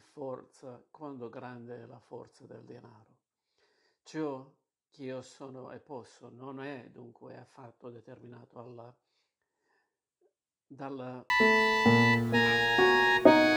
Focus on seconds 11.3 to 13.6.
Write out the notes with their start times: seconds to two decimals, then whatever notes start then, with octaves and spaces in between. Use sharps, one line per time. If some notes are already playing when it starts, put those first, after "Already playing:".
Already playing: A5 B5
11.40 A3
11.86 A#2
12.32 A#3 G#5 A#5
12.78 F#4
13.25 D#4 F#5 G#5